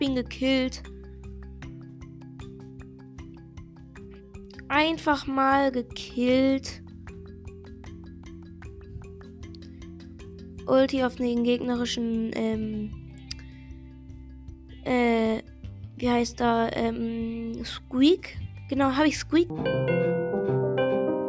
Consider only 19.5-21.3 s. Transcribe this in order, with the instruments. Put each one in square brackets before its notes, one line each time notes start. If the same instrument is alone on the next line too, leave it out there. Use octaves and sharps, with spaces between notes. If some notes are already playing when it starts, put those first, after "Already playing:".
Already playing: [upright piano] D#3
C2
[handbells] C5
[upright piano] C3
[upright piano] F3 [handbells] B4
[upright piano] F3
F3
G3
C3
D4
[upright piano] C4 [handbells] C5
[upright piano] G3
D#4